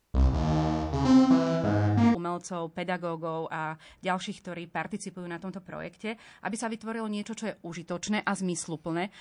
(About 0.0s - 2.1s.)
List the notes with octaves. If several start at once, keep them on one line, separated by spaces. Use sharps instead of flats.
C2
D#2
C#3
C4
E3
G#2
A#3